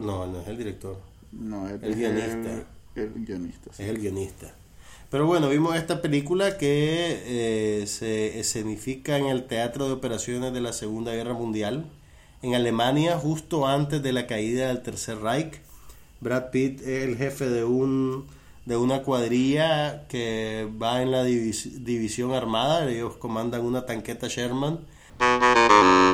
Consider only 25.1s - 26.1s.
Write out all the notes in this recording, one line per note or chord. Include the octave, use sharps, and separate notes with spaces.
B2
B2
A#2
G#2
F#2